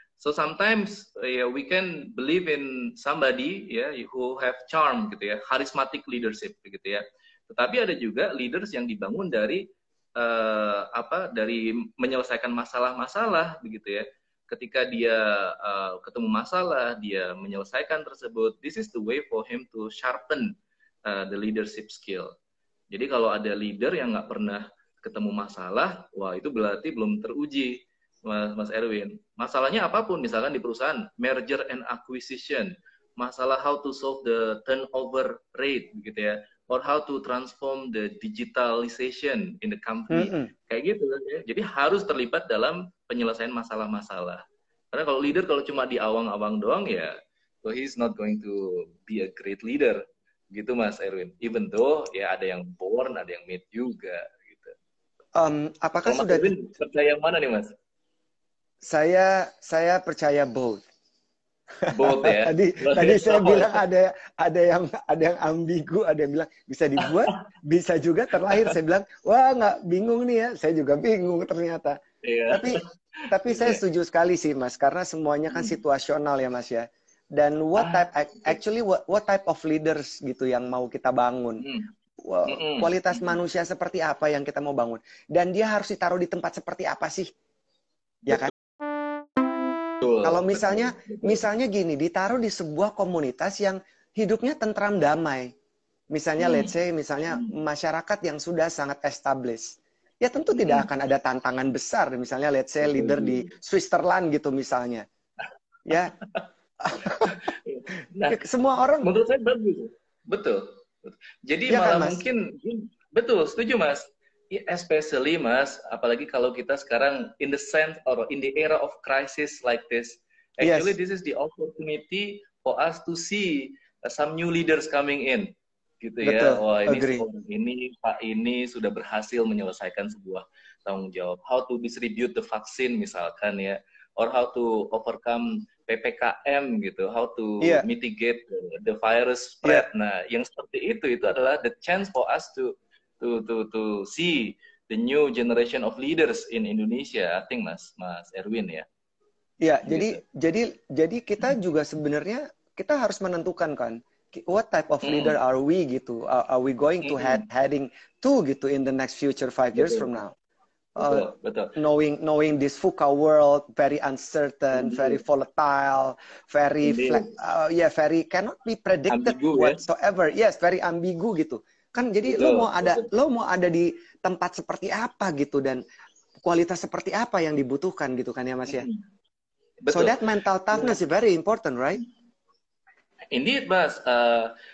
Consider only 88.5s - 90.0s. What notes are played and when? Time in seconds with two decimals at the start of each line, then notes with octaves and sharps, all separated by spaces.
88.81 D4
89.37 C4 E4